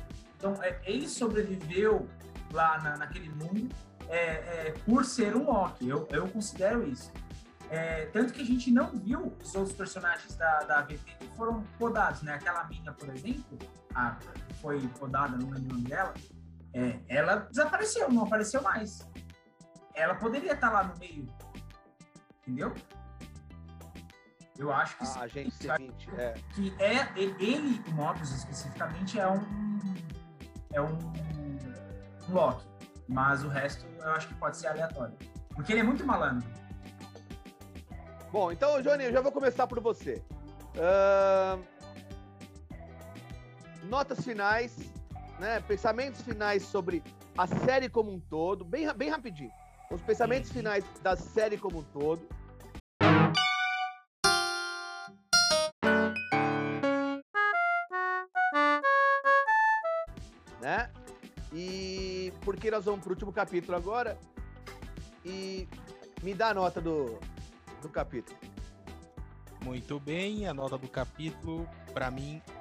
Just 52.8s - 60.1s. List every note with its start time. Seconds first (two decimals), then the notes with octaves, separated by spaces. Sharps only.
53.01 G#2 D#3 E3
53.35 F#5 D6
54.24 F4 G4
55.33 F5
55.51 D#4
55.82 F#2 A3 D5 F#6
56.16 D#7
56.32 A2 D3 G5 C#7
56.83 C#4 C#5
57.35 G#4
57.53 F5
57.92 F#4
58.36 F#5
58.54 D4
58.83 C#5
59.25 C#5
59.47 A5
59.84 E5